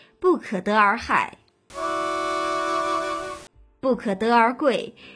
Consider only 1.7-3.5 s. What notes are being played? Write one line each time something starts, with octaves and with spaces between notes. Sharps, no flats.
E4 F#4 D5